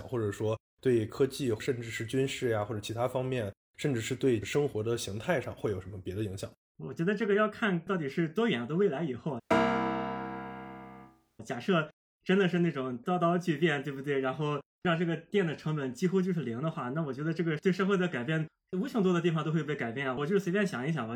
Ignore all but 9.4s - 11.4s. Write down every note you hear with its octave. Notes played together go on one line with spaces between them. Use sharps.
C2 A#3 E4